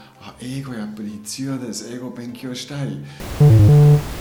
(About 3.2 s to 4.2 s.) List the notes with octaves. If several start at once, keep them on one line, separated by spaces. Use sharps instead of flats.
D3
A2
G#2
D3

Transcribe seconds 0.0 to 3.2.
あ英語やっぱり必要です。英語勉強したい。